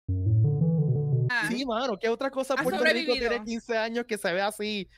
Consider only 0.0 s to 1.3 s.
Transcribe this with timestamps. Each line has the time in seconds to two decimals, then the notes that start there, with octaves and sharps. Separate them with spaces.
0.09 F#2
0.26 A2
0.44 D3
0.61 E3
0.78 D3
0.88 B2
0.95 D3
1.12 B2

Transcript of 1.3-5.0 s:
Sí, mano, ¿qué otra cosa Ha Puerto Rico tiene 15 años que se ve así